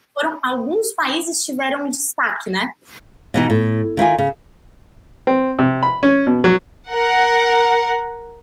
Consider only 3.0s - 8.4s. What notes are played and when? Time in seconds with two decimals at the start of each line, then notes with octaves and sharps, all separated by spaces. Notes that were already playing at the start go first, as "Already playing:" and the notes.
3.34 B2 E3 D#4
3.50 A2
3.97 D#3 E4 F4 G#5
4.18 C#3
5.27 C4
5.59 C3
5.83 B5
6.03 C#4
6.27 B2
6.44 F#3
6.91 A#4 F#5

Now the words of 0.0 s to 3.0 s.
Foram alguns países tiveram destaque, né?